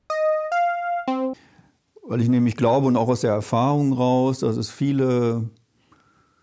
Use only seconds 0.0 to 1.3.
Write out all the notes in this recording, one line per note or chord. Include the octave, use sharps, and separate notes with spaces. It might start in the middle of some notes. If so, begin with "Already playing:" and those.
D#5
F5
C4